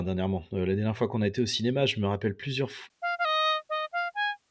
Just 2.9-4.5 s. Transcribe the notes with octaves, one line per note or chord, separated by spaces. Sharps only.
F5
F5
D#5
D#5
F5
G#5